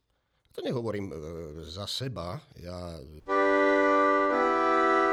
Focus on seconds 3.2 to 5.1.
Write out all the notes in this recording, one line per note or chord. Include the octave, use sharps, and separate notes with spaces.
D4 G4 B4
B3 E4 G4 B4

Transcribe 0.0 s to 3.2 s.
to nehovorím e, za seba, ja,